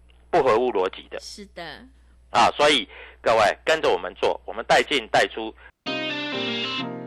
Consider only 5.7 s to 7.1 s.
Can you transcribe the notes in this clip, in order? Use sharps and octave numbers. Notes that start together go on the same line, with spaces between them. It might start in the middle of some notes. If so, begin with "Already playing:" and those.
C3 G3 C4 D#4 F4
D4
A#2 G3 C4 D4 G4 A#4
A#3
C4
C3 F3 A#3 D#4 A#4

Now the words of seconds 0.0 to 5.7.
不合乎逻辑的。是的。啊，所以各位跟着我们做，我们带进带出